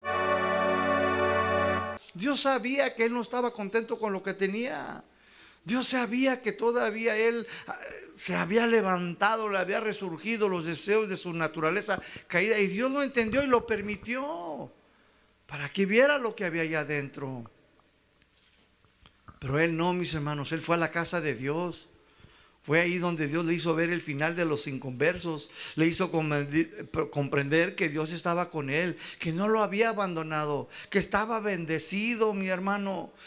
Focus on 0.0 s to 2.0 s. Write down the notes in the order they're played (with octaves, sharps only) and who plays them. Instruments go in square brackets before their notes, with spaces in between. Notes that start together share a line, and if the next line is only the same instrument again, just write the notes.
[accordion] F#2 A3 F#4 D5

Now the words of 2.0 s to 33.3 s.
Dios sabía que él no estaba contento con lo que tenía. Dios sabía que todavía él ah, se había levantado, le había resurgido los deseos de su naturaleza caída y Dios lo entendió y lo permitió para que viera lo que había allá adentro. Pero él no, mis hermanos, él fue a la casa de Dios. Fue ahí donde Dios le hizo ver el final de los inconversos, le hizo comprender que Dios estaba con él, que no lo había abandonado, que estaba bendecido, mi hermano,